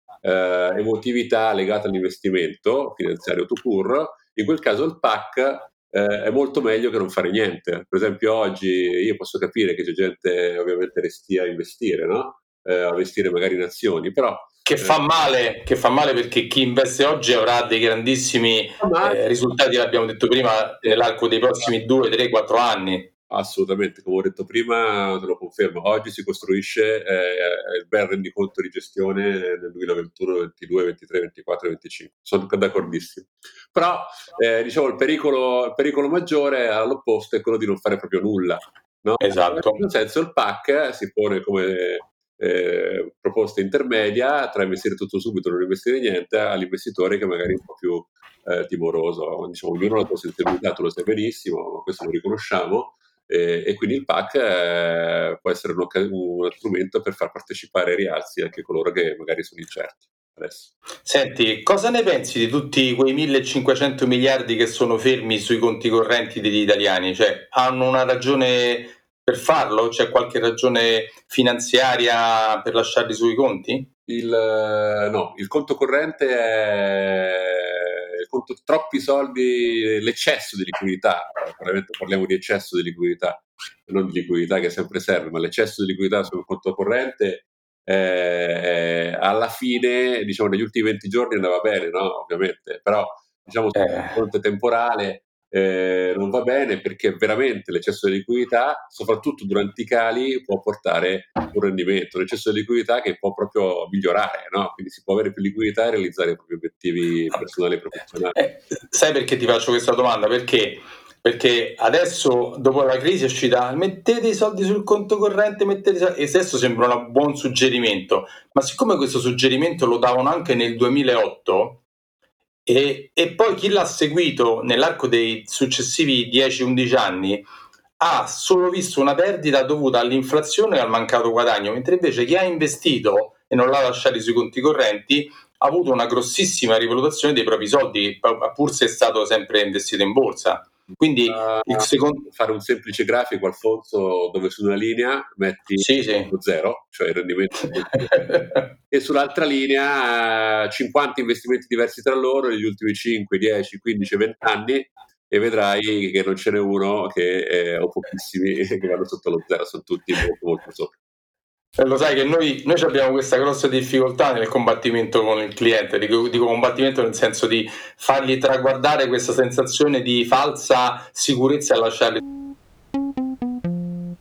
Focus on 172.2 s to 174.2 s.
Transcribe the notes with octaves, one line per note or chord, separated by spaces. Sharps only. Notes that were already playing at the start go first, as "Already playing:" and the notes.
Already playing: C#4
C#4
C4
B3
F3